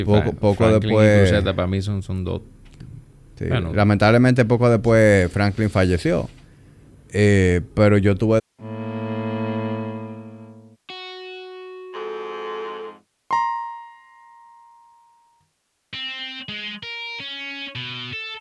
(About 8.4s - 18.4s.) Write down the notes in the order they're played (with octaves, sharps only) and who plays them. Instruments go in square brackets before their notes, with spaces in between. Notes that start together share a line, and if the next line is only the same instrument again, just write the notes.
[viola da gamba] A2 A#3
[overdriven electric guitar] F#4
[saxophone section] F2 G#2 [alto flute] A4
[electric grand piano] A#5 C6
[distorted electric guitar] C4
G#3
A#4
C#4
B2
A4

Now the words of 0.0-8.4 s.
Poco- Frank- poco Franklin después- para mí son, son dos. Sí, Bueno. Lamentablemente poco después Franklin falleció. Eh, pero yo tuve